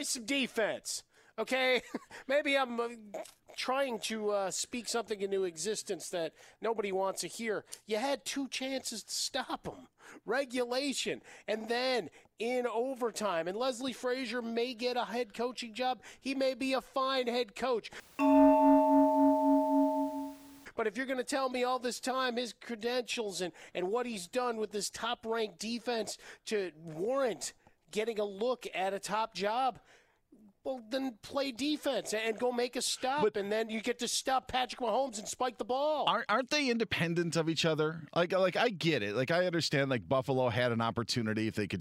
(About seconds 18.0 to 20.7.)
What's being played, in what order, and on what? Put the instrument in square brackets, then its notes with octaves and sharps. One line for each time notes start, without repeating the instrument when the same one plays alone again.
[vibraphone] C#4 D#5 A5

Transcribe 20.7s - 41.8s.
But if you're going to tell me all this time his credentials and, and what he's done with this top ranked defense to warrant getting a look at a top job, well, then play defense and go make a stop, but, and then you get to stop Patrick Mahomes and spike the ball. Aren't, aren't they independent of each other? Like, like I get it. Like I understand. Like Buffalo had an opportunity if they could